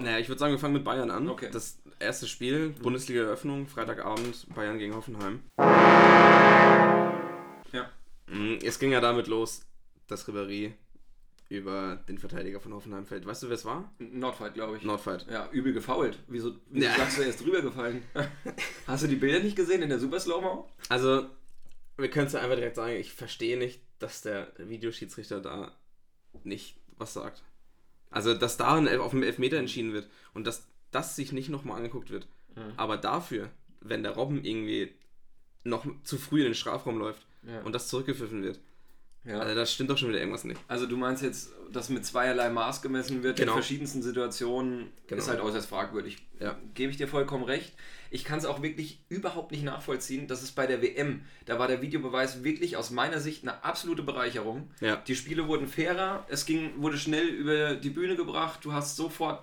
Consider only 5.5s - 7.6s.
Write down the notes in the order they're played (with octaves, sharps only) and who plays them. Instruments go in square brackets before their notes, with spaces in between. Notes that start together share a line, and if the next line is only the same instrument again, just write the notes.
[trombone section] A#2 C#3 E3 F3 G#3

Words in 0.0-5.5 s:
Naja, ich würde sagen, wir fangen mit Bayern an. Okay. Das erste Spiel, Bundesliga-Eröffnung, Freitagabend, Bayern gegen Hoffenheim.